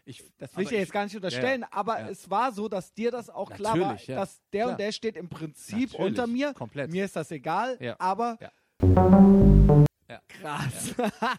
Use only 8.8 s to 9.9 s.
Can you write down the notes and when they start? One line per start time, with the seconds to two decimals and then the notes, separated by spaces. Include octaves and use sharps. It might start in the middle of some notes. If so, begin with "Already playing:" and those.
8.83 F#2
8.97 F#3
9.13 G3
9.42 G1
9.69 D3